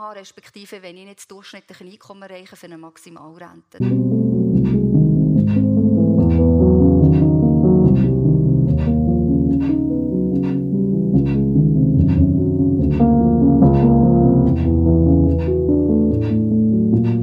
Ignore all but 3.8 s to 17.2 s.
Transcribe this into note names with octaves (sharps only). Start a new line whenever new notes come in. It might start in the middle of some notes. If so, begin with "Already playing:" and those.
Already playing: B2 G3
C4
A3
F#3
C2
G#3
D#3
C3
G#2
C4
A3
E3
E2
B3
F#3
C#3
D#3
D#4
A#3
F#3
C2
G3
D#3
C3
D#2
A#3
F3
C#3
C#3
D#4
B3
F#3
C#3
C#3
G3
E3
C#2
G#3
D#3
C3
F#2
F#2
F#3
C#3
D2
A#3
F3
C#3
C#2
A#3
F3
C3
E2
E2
E3
C#3
E3
F#4
D4
A3
A2
A2
A3
F#3
A#2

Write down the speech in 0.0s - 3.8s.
habe, respektive wenn ich nicht das durchschnittliche Einkommen erreiche für eine Maximalrente.